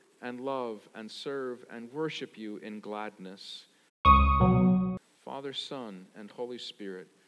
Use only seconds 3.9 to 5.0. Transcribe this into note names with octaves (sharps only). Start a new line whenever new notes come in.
C#2 C#6 D#6
B2 F#3